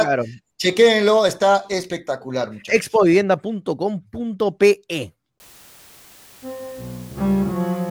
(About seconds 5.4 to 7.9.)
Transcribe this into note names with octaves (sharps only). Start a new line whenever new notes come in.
C4
B1
C#2 G3
F3 F#3